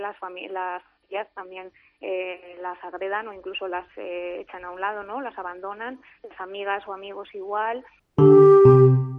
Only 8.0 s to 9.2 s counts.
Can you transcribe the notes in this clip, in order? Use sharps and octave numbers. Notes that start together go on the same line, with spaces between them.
D3 G4
C3